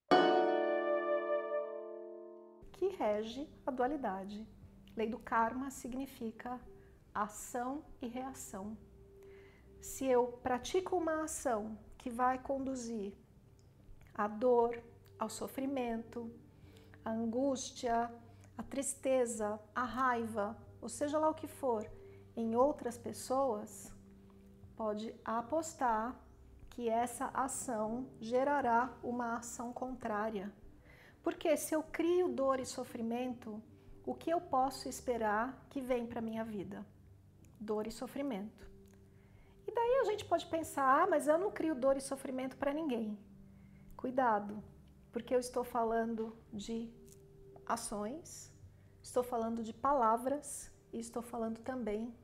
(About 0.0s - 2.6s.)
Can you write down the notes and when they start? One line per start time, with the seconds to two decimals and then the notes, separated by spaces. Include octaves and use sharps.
0.11 A3 D#4 F4 F#4 D5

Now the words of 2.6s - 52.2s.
que rege a dualidade. Lei do karma significa ação e reação. Se eu pratico uma ação que vai conduzir à dor, ao sofrimento, à angústia, à tristeza, à raiva, ou seja lá o que for, em outras pessoas, pode apostar que essa ação gerará uma ação contrária. Porque se eu crio dor e sofrimento, o que eu posso esperar que vem para minha vida? Dor e sofrimento. E daí a gente pode pensar: ah, mas eu não crio dor e sofrimento para ninguém. Cuidado, porque eu estou falando de ações, estou falando de palavras e estou falando também